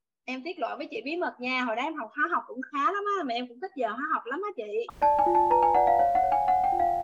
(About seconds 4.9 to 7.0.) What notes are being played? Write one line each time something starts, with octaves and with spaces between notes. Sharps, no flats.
D5 A5
G#5
F4
A5
B4 A#5
G#5
D5 F#5
F5
C#5 F5
F#5
C#5
G#5
C#5 F#5
G5
F4
F5